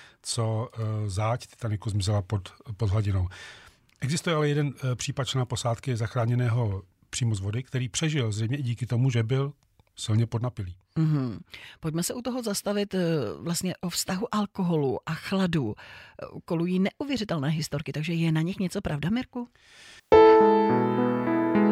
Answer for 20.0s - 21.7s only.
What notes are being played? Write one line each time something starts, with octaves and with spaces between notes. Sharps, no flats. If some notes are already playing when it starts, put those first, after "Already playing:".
E4 A4
G#3
B2
B3
E4
G#3